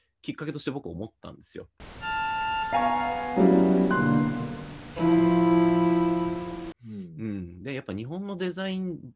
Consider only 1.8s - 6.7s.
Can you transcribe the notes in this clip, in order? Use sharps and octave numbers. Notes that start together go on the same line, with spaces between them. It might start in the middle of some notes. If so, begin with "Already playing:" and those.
A5 F6
B3 F5 G#5 A#5 C#6
F#3 G3 C#4 E4
B2 D3 A#3 C6 F#6
F3 E4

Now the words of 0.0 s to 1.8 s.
きっかけとして僕思ったんですよ。